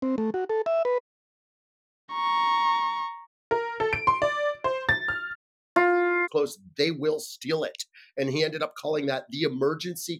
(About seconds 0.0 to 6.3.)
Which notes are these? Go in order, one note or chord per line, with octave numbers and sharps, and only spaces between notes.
C4
A3
F#4
A4
E5
B4
A#5 C#6
A#4
A4
D7
C6
D5
C5
A6
F6
F4